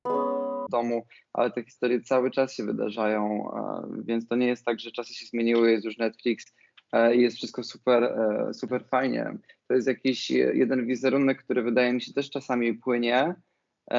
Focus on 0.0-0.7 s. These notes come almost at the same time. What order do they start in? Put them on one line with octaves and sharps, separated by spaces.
B3 G#3 C#4